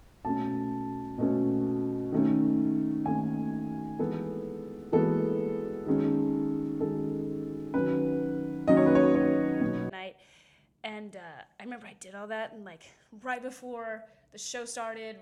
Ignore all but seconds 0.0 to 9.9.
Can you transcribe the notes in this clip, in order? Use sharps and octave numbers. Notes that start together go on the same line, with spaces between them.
B2 A3 C#4 A5
B2 A3 C#4
D#3 A3 C#4
D#3 A3 C#4 G#5
E3 G#3 B3 A4
E3 G#3 B3 A4
D#3 G#3 C#4
D#3 G#3 C#4 A4
D#3 F#3 C#4 B4
D#3 F#3 C#4 D#5
C#5
B4
C#5
C#5
B2 F#3 B3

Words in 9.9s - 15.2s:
night. And uh, I remember I did all that and like right before the show started,